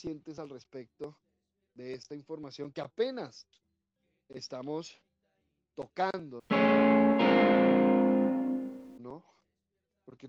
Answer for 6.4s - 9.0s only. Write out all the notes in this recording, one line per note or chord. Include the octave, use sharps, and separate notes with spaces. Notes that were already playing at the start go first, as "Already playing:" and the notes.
A3 C#4 G#4 C#5
G#3 C4 D4 F4 A#4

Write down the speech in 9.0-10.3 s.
¿no? Porque